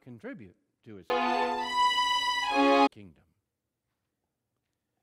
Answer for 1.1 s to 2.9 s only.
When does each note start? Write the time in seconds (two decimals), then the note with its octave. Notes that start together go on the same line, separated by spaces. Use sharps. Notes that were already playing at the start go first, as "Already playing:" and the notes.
Already playing: B3 F4 G#4
1.23 A5
1.65 B5
2.51 C#4 F4 G#4 G#5